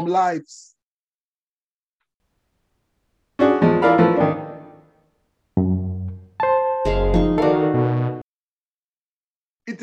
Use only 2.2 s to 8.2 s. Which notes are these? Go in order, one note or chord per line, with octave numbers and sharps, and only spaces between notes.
C#4 D4 F#4 G#4
E2 F3 G#3
E4 F4 A#4 D5 F5 B5
F3 A3 E4 B4
D#3 D4
F#2
C5 A5
F#1 G#3 E5 F5
F3 D#4 C#6
D#3 F#4 A4 A#4 D5 F5
B2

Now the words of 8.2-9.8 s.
It